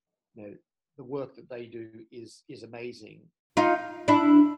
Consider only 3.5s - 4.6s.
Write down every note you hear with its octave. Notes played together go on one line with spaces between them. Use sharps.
D#4 F4
D4 E4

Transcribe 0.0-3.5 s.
you know the work that they do is is amazing,